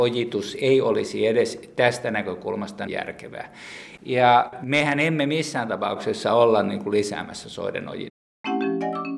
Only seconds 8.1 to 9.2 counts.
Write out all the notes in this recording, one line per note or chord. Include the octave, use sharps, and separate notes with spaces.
A3 C4 C#4 E4 G4 F#5
F3 C#4 G4
D5 D#5 F#5 G#5 A#6
D6 E6
C#4